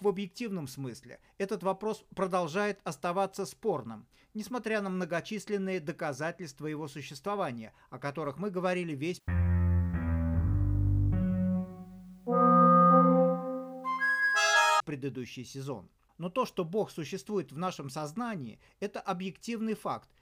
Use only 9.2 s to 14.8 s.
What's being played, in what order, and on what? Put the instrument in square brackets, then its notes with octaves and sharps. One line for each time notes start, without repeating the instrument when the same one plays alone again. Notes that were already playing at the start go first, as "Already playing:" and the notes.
[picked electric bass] F2
E2
G1
F#3
[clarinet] F3 [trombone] B3
[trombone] C4
[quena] C6
G#6
[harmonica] G#4 E5 F5
D#5 G#5 A#5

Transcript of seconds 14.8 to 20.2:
предыдущий сезон. Но то, что Бог существует в нашем сознании, это объективный факт,